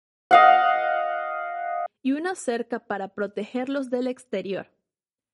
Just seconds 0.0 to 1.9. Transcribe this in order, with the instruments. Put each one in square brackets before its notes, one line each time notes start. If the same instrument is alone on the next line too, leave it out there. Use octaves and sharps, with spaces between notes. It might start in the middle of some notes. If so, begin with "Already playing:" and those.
[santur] D#5 F5 F#5